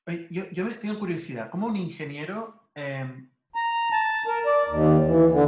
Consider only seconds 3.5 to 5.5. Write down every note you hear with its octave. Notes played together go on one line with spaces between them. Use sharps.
A#5
A5
A#4
D5
D#2
E3
D3